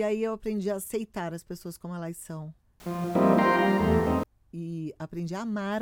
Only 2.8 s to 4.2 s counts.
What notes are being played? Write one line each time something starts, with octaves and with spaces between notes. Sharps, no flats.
F3
F3 G3 A#3 C4 D#4 E4
F4 G5 A#5 C6
G3 A#5
E2 A3
C4 D#4